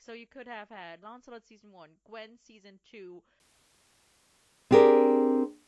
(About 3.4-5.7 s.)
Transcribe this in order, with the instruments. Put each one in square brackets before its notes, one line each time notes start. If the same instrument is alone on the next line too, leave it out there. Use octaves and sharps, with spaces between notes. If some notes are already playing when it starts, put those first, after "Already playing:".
[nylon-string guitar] C4 D4 G4 G#4 A#4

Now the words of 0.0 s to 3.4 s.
So you could have had Lancelot season one, Gwen season two,